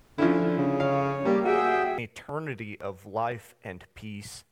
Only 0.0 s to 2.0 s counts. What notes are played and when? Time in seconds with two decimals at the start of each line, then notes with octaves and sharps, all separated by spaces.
0.18 D3 F3 C#4 E4
0.58 C#3
0.80 C#5 F5
1.25 G3 A#3 G4
1.45 F#4 G#4 E5 G5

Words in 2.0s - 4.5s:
eternity of life and peace